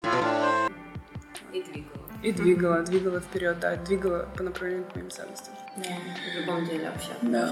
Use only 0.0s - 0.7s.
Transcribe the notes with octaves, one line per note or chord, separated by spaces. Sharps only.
A2 F4
B2
A2 D4
C5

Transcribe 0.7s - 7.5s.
и двигала. И двигала, двигала вперед, да, двигала по направлению к моим ценностям. Да, в любом деле вообще. Да.